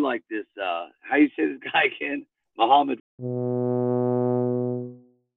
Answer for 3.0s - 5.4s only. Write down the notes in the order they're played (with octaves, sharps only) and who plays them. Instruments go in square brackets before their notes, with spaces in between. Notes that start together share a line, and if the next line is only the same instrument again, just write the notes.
[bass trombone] B2